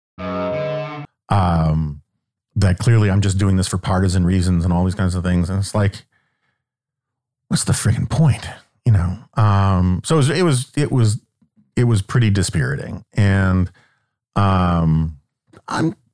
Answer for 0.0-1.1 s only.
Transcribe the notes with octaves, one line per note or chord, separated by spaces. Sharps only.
F#2 G#3 B4 D#5
D3